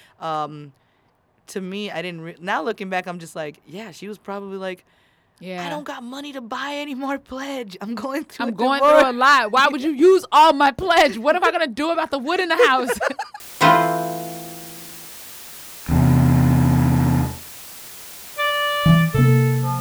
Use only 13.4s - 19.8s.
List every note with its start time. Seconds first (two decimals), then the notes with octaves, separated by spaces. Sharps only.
13.61 E3 A3 C4 F4 B4 C5
15.89 E2 C3
18.38 D5
18.86 E3
19.14 C3 A#3 A4
19.63 F3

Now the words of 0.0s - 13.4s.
Um, to me, I didn't. Re- now looking back, I'm just like, yeah, she was probably like, yeah. I don't got money to buy any more pledge. I'm going through. I'm going divorce." through a lot. Why would you use all my pledge? What am I gonna do about the wood in the house?